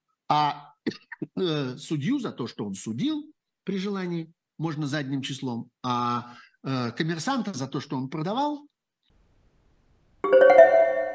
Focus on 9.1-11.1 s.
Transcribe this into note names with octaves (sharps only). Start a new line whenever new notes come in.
G4
C5
C#5
F#5
E5